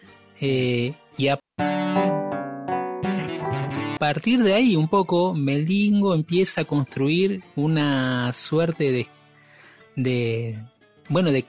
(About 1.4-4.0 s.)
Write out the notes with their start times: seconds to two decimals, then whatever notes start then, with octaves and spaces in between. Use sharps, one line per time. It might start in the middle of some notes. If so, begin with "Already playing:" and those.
1.59 D3 F#3
1.96 G3 B3
2.32 C#3
2.68 F#3 B3
3.04 F#3 G3
3.28 E3
3.40 A3 E4 G4
3.52 C#3
3.70 C#3
3.76 A2 D3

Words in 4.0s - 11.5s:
partir de ahí un poco Melingo empieza a construir una suerte de, de bueno, de,